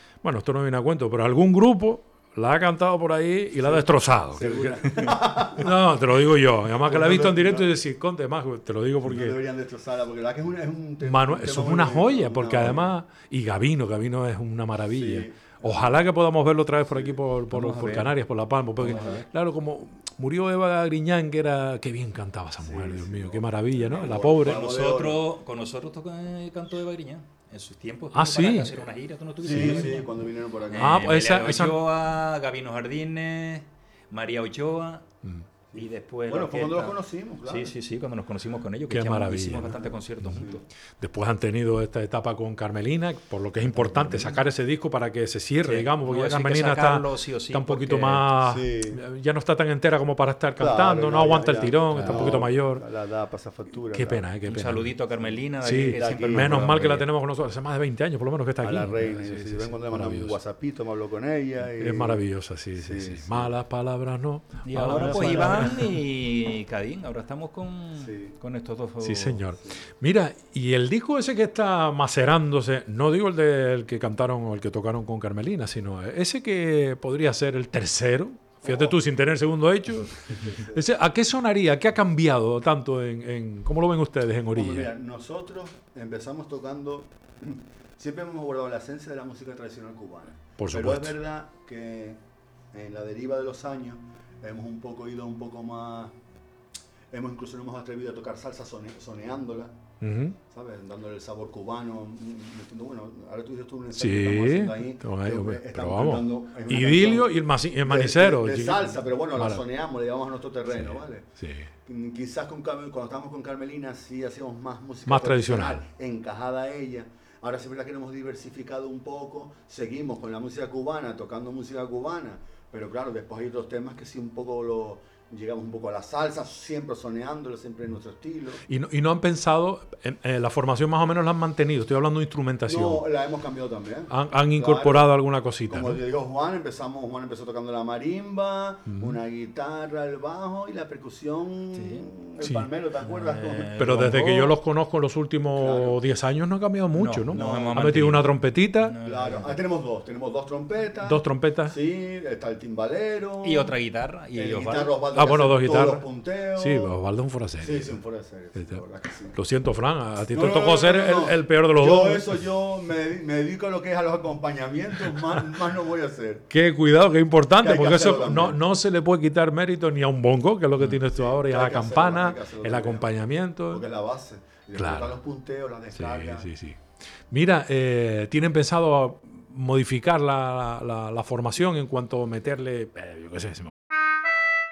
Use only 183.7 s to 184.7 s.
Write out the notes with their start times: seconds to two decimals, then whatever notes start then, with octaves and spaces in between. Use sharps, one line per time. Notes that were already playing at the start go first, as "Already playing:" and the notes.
183.91 D#4
184.25 E5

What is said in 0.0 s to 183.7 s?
bueno, esto no viene a cuento, pero algún grupo la ha cantado por ahí y la ha destrozado. No, te lo digo yo. Además que la he visto en directo y decir, conte más, te lo digo No porque deberían destrozarla, porque la verdad que es, una, es un tema. Manuel, un eso es una joya, porque una- además, y Gavino, Gavino es una maravilla. Sí. Ojalá que podamos verlo otra vez por aquí, por, por. Canarias, por La Palma. Porque, claro, como murió Eva Griñán, que era. Qué bien cantaba esa mujer, Dios mío, qué maravilla, ¿no? La pobre. Con nosotros, con nosotros toca, eh, cantó Eva Griñán. En sus tiempos. Ah, sí. hacer una gira, tú no estuviste Sí, sí, cuando vinieron por acá. Ah, Eh, pues esa- Melea esa- Ochoa, Gavino Jardines, María Ochoa. Mm. Y después. Bueno, fue cuando los conocimos, claro. Sí, sí, sí, cuando nos conocimos con ellos. Qué Que echamos- maravilla, Hicimos ¿no? bastantes conciertos juntos. Después han tenido esta etapa con Carmelina, por lo que es importante sacar ese disco para que se cierre, Sí. digamos, porque No, ya Carmelina está, sacarlo está un poquito más. Sí. Ya no está tan entera como para estar Claro, cantando, no, aguanta ya- el tirón, está un poquito mayor. La edad pasa factura. Qué claro. pena, eh, qué Un pena. saludito a Carmelina. de Sí, aquí, que aquí. nos Menos mal que la tenemos con nosotros, hace más de 20 años por lo menos que está A aquí. la reina. Sí, Sí, sí, sí, ven cuando le mandamos un maravilloso. WhatsAppito, me hablo con ella. Es maravillosa, sí, sí, Sí. Malas palabras no. Y ahora pues palabras. Y Cadín, ahora estamos con, Sí. con estos dos. Sí, señor. Mira, y el disco ese que está macerándose, no digo el del que cantaron o el que tocaron con Carmelina, sino ese que podría ser el tercero. Fíjate tú, sin tener segundo hecho. Ese, ¿A qué sonaría? ¿Qué ha cambiado tanto en, en- ¿Cómo lo ven ustedes en Bueno, Orilla? mira, nosotros empezamos tocando, siempre hemos guardado la esencia de la música tradicional cubana. Por Pero supuesto. es verdad que en la deriva de los años hemos un poco ido un poco más, hemos incluso nos hemos atrevido a tocar salsa sone- soneándola, Ujú. ¿sabes? Dándole el sabor cubano, mm, metiendo- bueno, ahora tú dices tú un ensayo Sí, que estamos haciendo ahí, estamos Idilio y el, masi- el de- manicero. de, de chiqui- salsa, pero bueno, la Mara- soneamos, le llevamos a nuestro terreno, ¿vale? Sí. Mm, Quizás con cuando estábamos con Carmelina sí hacíamos más música Más tradicional. encajada a ella. Ahora sí es verdad que nos hemos diversificado un poco, seguimos con la música cubana, tocando música cubana, pero claro, después hay otros temas que sí un poco lo llegamos un poco a la salsa, siempre soneándolo, siempre en nuestro estilo. Y no, y no han pensado, en, en la formación más o menos la han mantenido, estoy hablando de instrumentación. No, la hemos cambiado también. han, han incorporado alguna cosita. Como ¿no? te digo Juan, empezamos, Juan empezó tocando la marimba, una guitarra, el bajo y la percusión, Sí. el Sí. palmero, ¿te acuerdas? Eh, Pero desde que yo los conozco en los últimos Claro. 10 años no ha cambiado mucho, ¿no? No, no hemos ha metido mantenido. una trompetita, No, Claro, ahí tenemos dos, tenemos dos trompetas. dos trompetas. Sí, está el timbalero. Y otra guitarra. Y el guitarra Osvaldo Ah, bueno, dos guitarras. Sí, Osvaldo es un fuera. Sí, sí, un fuera de serie, sí, Sí, sí. Lo siento, Fran, a ti No, te no, tocó no, ser. El, el peor de los yo dos. eso yo me, me dedico a lo que es a los acompañamientos, más, más no voy a hacer. Qué cuidado, qué importante, Que hay que porque eso no, se le puede quitar mérito ni a un bongo, que es lo que tienes tú ahora, y a la campana, hacerlo el acompañamiento. Porque es la base. Claro. los punteos, la Sí, descarga. sí, sí. Mira, eh, ¿tienen pensado modificar la, la- la formación en cuanto a meterle, eh, yo qué sé, se me